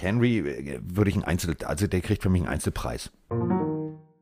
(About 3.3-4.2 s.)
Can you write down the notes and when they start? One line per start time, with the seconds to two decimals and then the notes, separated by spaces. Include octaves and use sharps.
3.31 A#2
3.40 F3
3.50 F#3
3.60 D#3